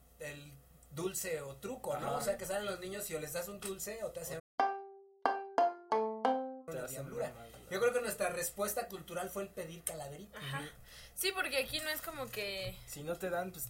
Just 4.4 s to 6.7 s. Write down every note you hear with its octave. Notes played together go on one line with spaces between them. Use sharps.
G4
G4
F4
A3
C4